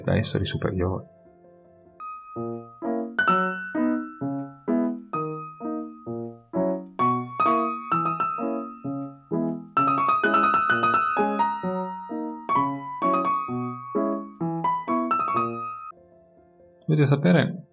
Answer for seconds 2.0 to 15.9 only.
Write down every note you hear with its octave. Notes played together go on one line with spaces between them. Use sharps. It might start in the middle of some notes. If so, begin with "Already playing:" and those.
Already playing: D#6
A#2
A#3 C#4 E4
F#6
F#3 E6
B3 D#4
C#3
G#3 B3 E4
D#3 D#6
A#3 D#4
A#2
F#3 C#4 E4
B2 C#6
D#6
A#3 E4 C#6
E3 E6
D#6
E6
A#3 C#4 E4
C#3
E3 G#3 B3 E4
C#3 E6
D#6
C#6
D#6
G#3 C#4 E4 F#6
E6
D#6
E6
A#2 F#6
D#6
E6
G#3 C#4 G#5
A#5
F#3
A#3 D#4
C#6
C#3 B5
F#3 C#4 E4 C#6
D#6
C#6
B2
G#3 C#4 E4
E3
B5
B3 E4 C#6
E6
D#6
C#6
A#2 D#6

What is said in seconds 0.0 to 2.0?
da esseri superiori.